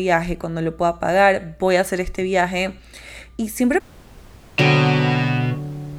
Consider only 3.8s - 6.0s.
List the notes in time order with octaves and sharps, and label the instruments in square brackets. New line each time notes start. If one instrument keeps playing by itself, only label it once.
[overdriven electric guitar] B2 [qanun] D3 F#3 C4